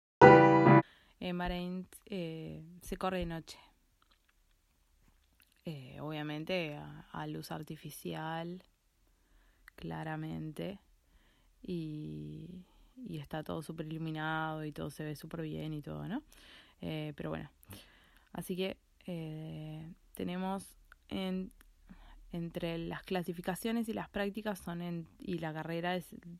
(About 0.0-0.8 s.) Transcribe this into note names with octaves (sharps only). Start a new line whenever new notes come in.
C#3 E3 G3 G4 B4
C#3 E3 G3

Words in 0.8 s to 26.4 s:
en Bahrein eh, se corre de noche. Eh, obviamente a, luz artificial, claramente, y, y está todo súper iluminado y todo se ve súper bien y todo, ¿no? Eh, pero bueno, así que eh, tenemos en entre las clasificaciones y las prácticas son en, y la carrera es,